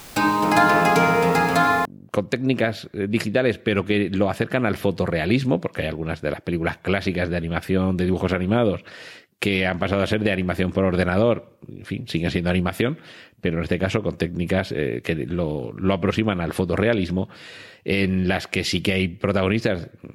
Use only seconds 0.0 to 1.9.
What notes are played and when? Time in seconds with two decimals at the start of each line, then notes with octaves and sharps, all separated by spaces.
0.16 G#3 D#4
0.42 F2
0.51 G#4
0.56 F4
0.69 F2
0.85 G#4
0.96 F2 A#4
1.22 F2
1.35 G#4
1.48 F2
1.55 F4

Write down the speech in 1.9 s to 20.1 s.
con técnicas digitales, pero que lo acercan al fotorrealismo, porque hay algunas de las películas clásicas de animación, de dibujos animados, que han pasado a ser de animación por ordenador, en fin, siguen siendo animación, pero en este caso con técnicas eh, que lo, lo, aproximan al fotorrealismo, en las que sí que hay protagonistas